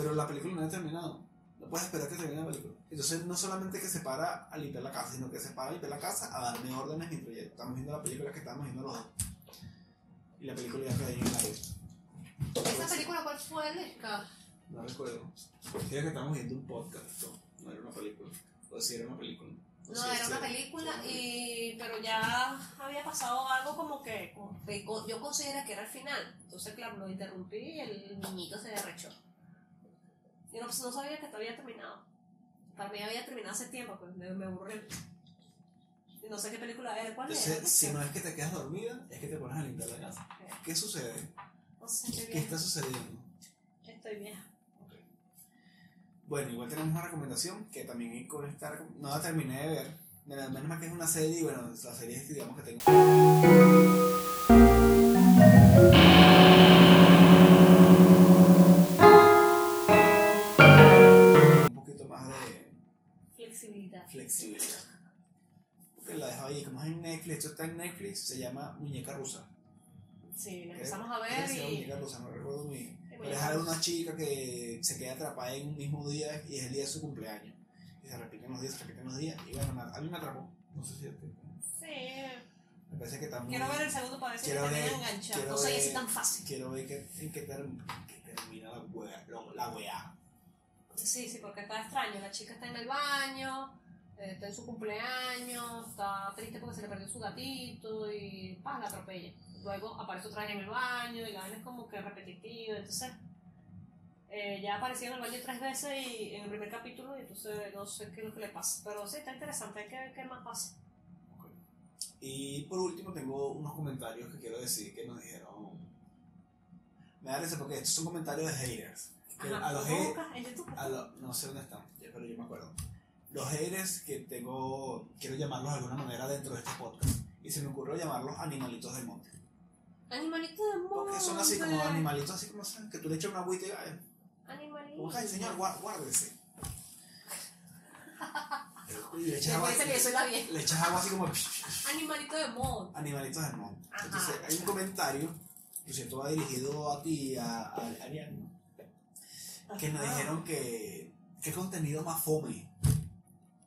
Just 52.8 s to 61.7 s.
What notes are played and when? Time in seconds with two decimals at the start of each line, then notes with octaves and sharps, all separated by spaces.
52.87 D#3 F#4 G#5
53.42 F#3 D#4 F4 B4 C#7
53.60 D#6
54.49 A#1 A#3 G4 F5
55.15 F#3 A#3 B3
55.37 A#2 D#3 G3 D#5 F5 A#6
55.53 E2 G2 B2
55.73 F4 C#5 E5
55.94 F3 F#3 C#4 D4 E4 F#4
58.99 E4 F4 G#4
59.88 G#3 E4 E5
60.59 G1 C#5 D#5 G5 F6 D7
60.78 G#3 B3 A#4
60.91 F#3
61.35 D3 E3 D4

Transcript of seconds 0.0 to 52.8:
Pero la película no ha terminado. No puedes esperar que termine la película. Entonces, no solamente que se para a limpiar la casa, sino que se para a limpiar la casa a darme órdenes mientras ya estamos viendo la película que estamos viendo los dos. Y la película ya queda ahí en el aire. ¿Esa película cuál fue, Lesca? No recuerdo. Creo que estamos viendo un podcast, no, no era una película. O si era una película. No, era una película y pero ya había pasado algo como que, como que co- yo consideré que era el final. Entonces, claro, lo interrumpí y el niñito se derrechó. Y no, pues, no sabía que había terminado. Para mí había terminado hace tiempo, pues me, me aburrí. Y no sé qué película era. ¿Cuál Entonces, era? si no es que te quedas dormida, es que te pones a limpiar la casa. ¿Qué sucede? No sé, ¿Qué vieja. está sucediendo? Estoy vieja. Bueno, igual tenemos una recomendación que también con esta no la terminé de ver. Menos menos mal que es una serie y bueno, la serie es digamos que tenga